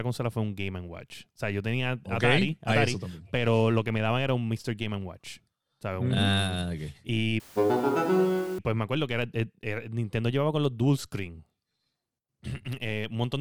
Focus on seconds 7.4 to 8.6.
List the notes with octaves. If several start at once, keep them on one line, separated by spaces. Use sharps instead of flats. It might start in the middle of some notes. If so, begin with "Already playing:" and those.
G#2
B2
C#3
E3
F#3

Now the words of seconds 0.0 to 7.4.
consola fue un Game Watch. O sea, yo tenía. Atari, Ah, Atari, pero lo que me daban era un Mr. Game Watch. ¿sabes? Un- Mm. Ah, ok. Y